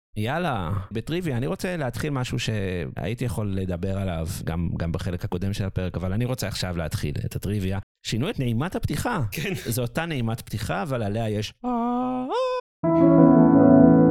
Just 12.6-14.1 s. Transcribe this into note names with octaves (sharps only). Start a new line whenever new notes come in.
E3 E4
E3 C#4
E3 B3
E3 A3
A2 C#4
B3
E3
A2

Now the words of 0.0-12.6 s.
יאללה, בטריוויה, אני רוצה להתחיל משהו שהייתי יכול לדבר עליו גם, גם בחלק הקודם של הפרק, אבל אני רוצה עכשיו להתחיל את הטריוויה. שינו את נעימת הפתיחה. כן. זו אותה נעימת פתיחה, אבל עליה יש...